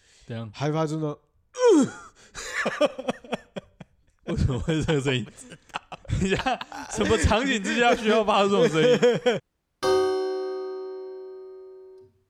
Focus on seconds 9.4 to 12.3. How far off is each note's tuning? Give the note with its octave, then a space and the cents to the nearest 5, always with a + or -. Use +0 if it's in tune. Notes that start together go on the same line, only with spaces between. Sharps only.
D#4 -10 F#4 +35 C5 +0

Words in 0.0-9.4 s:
这样还发出呢，为什么会这个声音？等一下，什么场景之下需要发出这种声音？